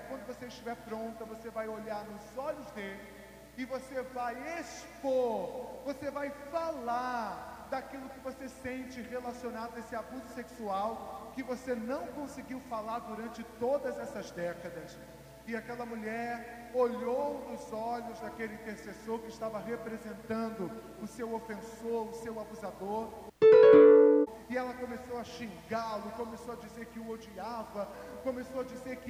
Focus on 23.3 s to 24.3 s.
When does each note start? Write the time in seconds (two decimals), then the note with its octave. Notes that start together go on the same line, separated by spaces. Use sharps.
23.42 A4
23.52 B4
23.63 C#5
23.73 D4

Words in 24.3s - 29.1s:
e ela começou a xingá-lo, começou a dizer que o odiava, começou a dizer que